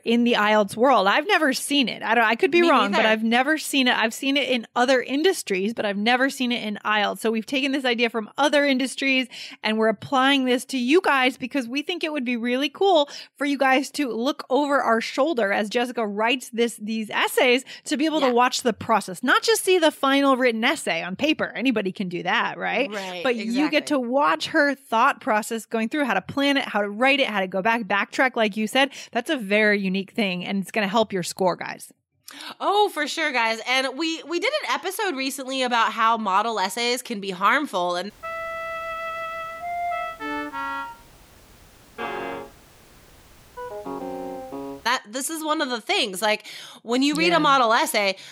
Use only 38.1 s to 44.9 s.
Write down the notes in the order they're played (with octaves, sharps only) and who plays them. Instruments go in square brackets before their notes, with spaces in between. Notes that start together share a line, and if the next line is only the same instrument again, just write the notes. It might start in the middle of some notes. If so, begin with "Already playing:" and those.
[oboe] E5
[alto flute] F5
[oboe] E5
[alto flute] D4 [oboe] A4
[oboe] C#4 [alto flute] A#5
[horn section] F#2 A#2 C#3 F#3 A#3 G#4
[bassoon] B4
G#3
[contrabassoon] F#2 [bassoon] C#3
[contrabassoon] F#2 [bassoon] C4
[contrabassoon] C#3